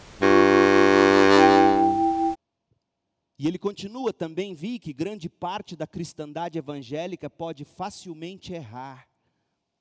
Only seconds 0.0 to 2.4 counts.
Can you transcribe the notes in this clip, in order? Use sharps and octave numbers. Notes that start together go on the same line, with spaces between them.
G2 F4 C#6
E4 G5